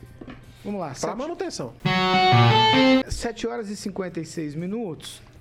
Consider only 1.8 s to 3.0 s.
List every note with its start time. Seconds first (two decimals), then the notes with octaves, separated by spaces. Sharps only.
1.86 F#3
2.13 F#4
2.32 A#2
2.50 A4
2.73 C4